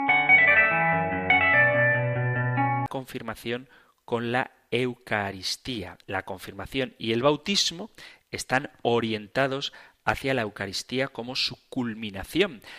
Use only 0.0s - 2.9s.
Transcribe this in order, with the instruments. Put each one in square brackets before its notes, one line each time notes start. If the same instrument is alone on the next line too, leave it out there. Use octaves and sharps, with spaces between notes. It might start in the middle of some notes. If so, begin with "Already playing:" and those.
Already playing: [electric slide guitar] C#4
D3 F#5
F#2 F#5
E5
A3 D5
E5
E3
F#2
F#2
C#4 F#5
E5
B2 D5
B2
B2
B2
B2
C#4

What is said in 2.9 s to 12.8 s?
confirmación con la Eucaristía. La confirmación y el bautismo están orientados hacia la Eucaristía como su culminación.